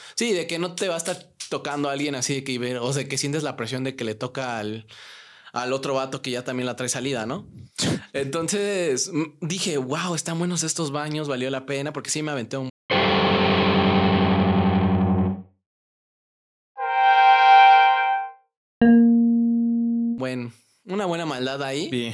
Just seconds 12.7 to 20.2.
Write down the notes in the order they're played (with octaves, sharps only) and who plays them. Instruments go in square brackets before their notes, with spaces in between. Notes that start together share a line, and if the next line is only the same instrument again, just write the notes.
[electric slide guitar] F#2 C#3 G3 G4 A4 C5
[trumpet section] A#4 C5 G5
[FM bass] A#3